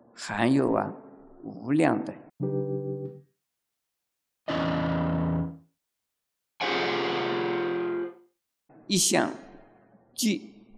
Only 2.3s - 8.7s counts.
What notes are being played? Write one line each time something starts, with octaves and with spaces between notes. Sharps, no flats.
C#3 F#3 D4 D#4 G4 B4
E2 G3 C#4 E4 D5 D#5
F4 G4 G#4 C5 F#5 G#5